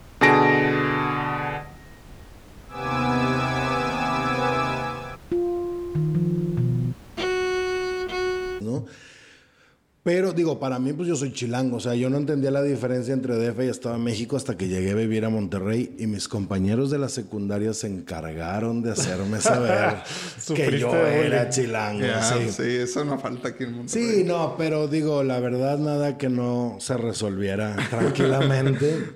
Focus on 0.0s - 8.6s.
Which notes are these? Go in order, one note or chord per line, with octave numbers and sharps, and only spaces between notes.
B2 D3 G#4 A5 A#6 D7
D#2 C3 B3 G#5 D6 E6
F4
D#3
F3
B2
F#4
F#4